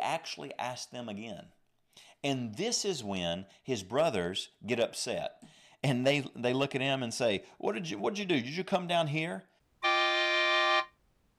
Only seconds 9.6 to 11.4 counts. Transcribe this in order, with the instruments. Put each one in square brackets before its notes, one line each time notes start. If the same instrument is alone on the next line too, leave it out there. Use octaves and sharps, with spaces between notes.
[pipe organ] F4 D#5 G5 D6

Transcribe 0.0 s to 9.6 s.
actually asks them again. And this is when his brothers get upset. And they, they look at him and say, What did you what did you do? Did you come down here?